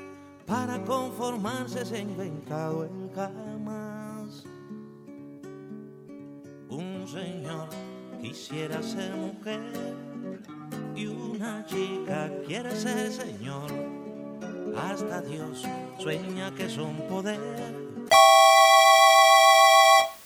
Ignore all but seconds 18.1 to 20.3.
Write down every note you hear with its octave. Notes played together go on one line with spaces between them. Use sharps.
E5 G5 C#6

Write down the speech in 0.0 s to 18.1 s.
para conformarse se ha inventado el jamás. Señor quisiera ser mujer y una chica quiere ser señor. Hasta Dios sueña que son poder.